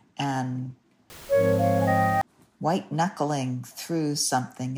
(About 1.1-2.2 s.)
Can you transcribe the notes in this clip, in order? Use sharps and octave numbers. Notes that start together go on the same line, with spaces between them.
G#2 F3 G#3 C4 A#4 C#5
C#5 F5
G#5
D#5 G5